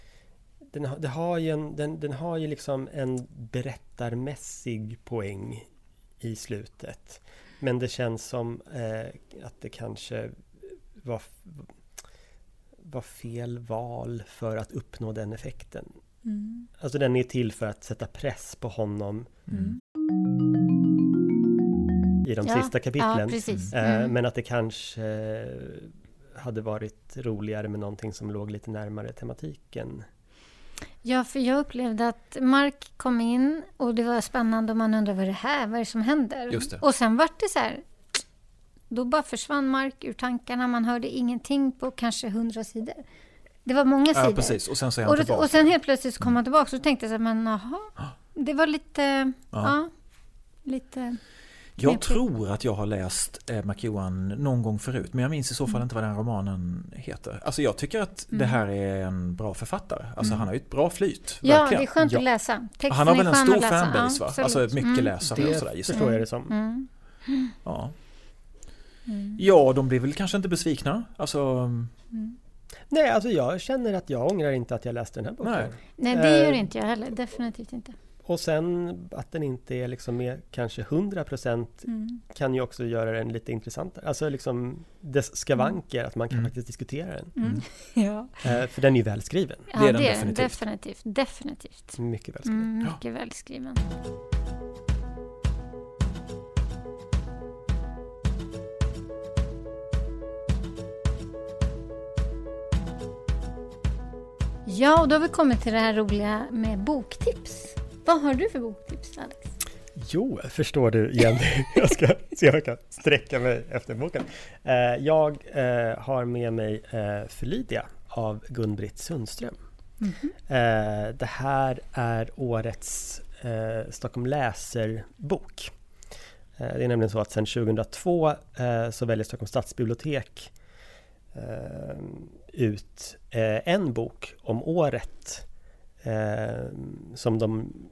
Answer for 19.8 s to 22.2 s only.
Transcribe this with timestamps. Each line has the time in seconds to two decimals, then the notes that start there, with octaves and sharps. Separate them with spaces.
19.95 D#4
20.09 F#3
20.25 C3
20.40 D#4
20.54 F3
20.69 C4
20.84 D#4
20.99 C4
21.14 F4
21.30 A#3
21.44 F4
21.59 F#3
21.73 D#2
21.89 F#3
22.04 F#3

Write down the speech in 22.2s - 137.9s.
i de Ja, sista kapitlen. Ja. Eh, Mm. Men att det kanske hade varit roligare med någonting som låg lite närmare tematiken. Ja, för jag upplevde att Mark kom in och det var spännande och man undrar vad är det här, vad är det som händer? Just det. Och sen vart det så här, då bara försvann Mark ur tankarna, man hörde ingenting på kanske hundra sidor. Det var många Ja, sidor. precis. Och sen så är han Och, tillbaka. och sen helt plötsligt så kom han tillbaka och så tänkte jag så här, men jaha, det var lite, ja, lite... Jag tror att jag har läst eh, McEwan någon gång förut men jag minns i så fall Mm. inte vad den romanen heter. Alltså jag tycker att det Mm. här är en bra författare. Alltså Mm. han har ju ett bra flyt. Ja, verkligen. det är skönt Ja. att läsa. Texten Han har väl en stor fanbase Ja, va? absolut. Alltså mycket Mm. läsare och sådär Det gissar jag. förstår jag det som. Mm. Ja. Mm. ja, de blir väl kanske inte besvikna. Alltså, Mm. Nej, alltså jag känner att jag ångrar inte att jag läste den här boken. Nej. Nej, det gör Eh, inte jag heller. Definitivt inte. Och sen att den inte är liksom med kanske 100% Mm. kan ju också göra den lite intressantare. Alltså liksom dess skavanker, att man kan Mm. faktiskt diskutera den. Mm. Ja, Eh, för den är ju välskriven. ja Det är det den är definitivt. definitivt. Definitivt. Mycket välskriven. Mm, Ja. mycket välskriven. Ja, och då har vi kommit till det här roliga med boktips. Vad har du för boktips, Alex? Jo, förstår du Jenny. Jag ska se om jag kan sträcka mig efter boken. Eh, Jag eh, har med mig eh, Förlydia av Gun-Britt Sundström. Mhm. Eh, Det här är årets Stockholm Läser-bok. Det är nämligen så att sedan 2002 eh, så väljer Stockholms stadsbibliotek ut en bok om året eh, som, de,